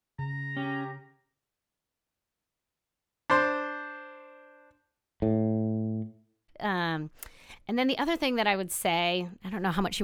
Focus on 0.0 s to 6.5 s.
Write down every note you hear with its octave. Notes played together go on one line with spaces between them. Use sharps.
C#3 A#5
C#4 G4
D4 C5 C6
A2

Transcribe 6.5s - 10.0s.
Um, and then the other thing that I would say, I don't know how much you